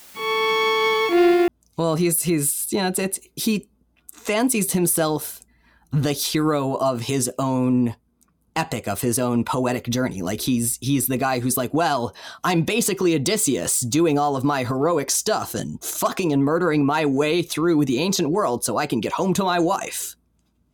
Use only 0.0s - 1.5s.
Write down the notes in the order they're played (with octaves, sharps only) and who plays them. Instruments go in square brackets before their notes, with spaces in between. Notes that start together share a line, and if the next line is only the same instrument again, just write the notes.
[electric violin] A4 C#6
F4 F#4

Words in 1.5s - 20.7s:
Well, he's he's you know it's, it's he fancies himself the hero of his own epic of his own poetic journey. Like he's he's the guy who's like, well, I'm basically Odysseus doing all of my heroic stuff and fucking and murdering my way through the ancient world so I can get home to my wife.